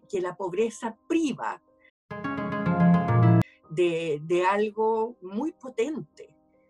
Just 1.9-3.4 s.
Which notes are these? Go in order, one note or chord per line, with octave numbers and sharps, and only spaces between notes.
G#3
C#4
G#3
G#3
F3
G#3
G#3
A#2
E4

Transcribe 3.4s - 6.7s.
de, algo muy potente,